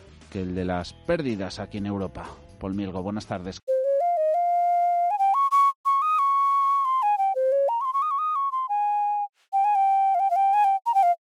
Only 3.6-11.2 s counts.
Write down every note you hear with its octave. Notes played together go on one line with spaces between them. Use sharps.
C5
C#5
F5
D#5
F5
G#5
G5
C#6
C#6
C#6
D#6
C#6
C6
G#5
G5
C5
C#5
A#5
C#6
C6
C#6
D#6
C#6
D#6
C#6
C6
G#5
G5
G#5
G5
F5
G5
F5
G5
G#5
G5
A#5
G5
F5